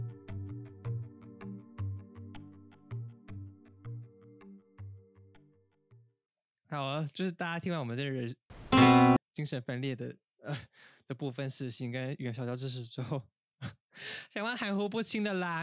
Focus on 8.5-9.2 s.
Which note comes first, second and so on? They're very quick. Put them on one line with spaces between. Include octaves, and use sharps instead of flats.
C4 B2 B3